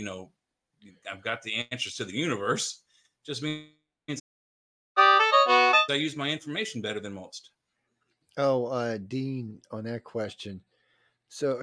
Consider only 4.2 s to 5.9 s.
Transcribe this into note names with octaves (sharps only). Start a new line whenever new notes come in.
G4 D5 D#6
A4
C#5 D#5
B3 F#4
D#5 A5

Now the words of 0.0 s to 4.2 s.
know I've got the answers to the universe. Just means